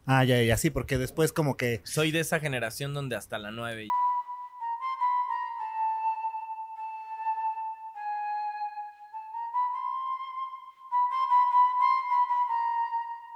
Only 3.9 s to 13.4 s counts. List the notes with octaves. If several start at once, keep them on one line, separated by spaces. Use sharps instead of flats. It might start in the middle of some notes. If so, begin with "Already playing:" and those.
Already playing: B5
A#5
C6
B5
A#5
A5
A5
G#5
A5
A#5
B5
C6
B5
C6
B5
B5
C6
B5
B5
A#5